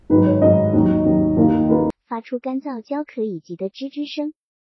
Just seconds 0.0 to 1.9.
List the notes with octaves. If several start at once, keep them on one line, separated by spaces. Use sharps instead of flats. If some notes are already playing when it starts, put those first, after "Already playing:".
G#2 D#3 F#3 B4
C#5
G#2 D#3 F#3 D#5
D#2 D#3 F#3
D#2 D#3 F#3
D#2 D#3 A#3 F4
D#3 A#3 F4 B4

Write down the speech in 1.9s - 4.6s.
发出干燥焦渴以及的吱吱声。